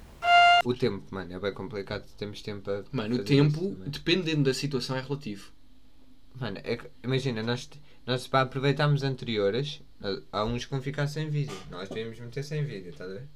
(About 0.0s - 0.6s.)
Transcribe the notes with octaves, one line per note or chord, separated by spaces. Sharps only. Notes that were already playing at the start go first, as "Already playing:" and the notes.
F5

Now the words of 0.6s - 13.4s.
o tempo, mano, é bem complicado. Temos tempo a. Mano, o tempo, dependendo da situação, é relativo. Mano, é que- imagina, nós, nós para aproveitarmos anteriores, nós- há uns que vão ficar sem vídeo. Nós devíamos meter sem vídeo, estás a ver?